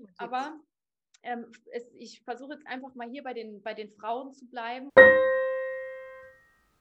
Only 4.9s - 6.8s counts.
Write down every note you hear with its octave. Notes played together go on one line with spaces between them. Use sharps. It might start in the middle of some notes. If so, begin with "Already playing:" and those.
C5 A#6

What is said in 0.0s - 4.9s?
aber ähm, es, ich versuche jetzt einfach mal hier bei den, bei den Frauen zu bleiben